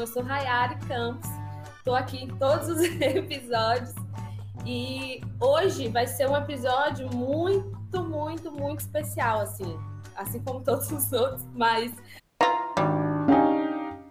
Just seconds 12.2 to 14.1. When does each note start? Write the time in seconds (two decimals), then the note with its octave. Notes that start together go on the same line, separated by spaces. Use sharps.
12.41 E3 F4 A#5
12.77 G#1 G3 D4
13.28 C#4 D#4 G4 F5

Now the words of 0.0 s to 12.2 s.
Eu sou Rayari Campos, estou aqui em todos os episódios e hoje vai ser um episódio muito, muito, muito especial, assim, assim como todos os outros, mas